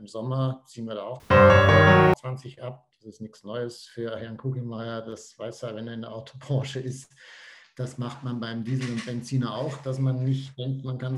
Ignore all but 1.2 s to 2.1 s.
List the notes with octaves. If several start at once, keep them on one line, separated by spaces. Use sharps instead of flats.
G2 C5
G2 C#5
D#3 C#5
F#3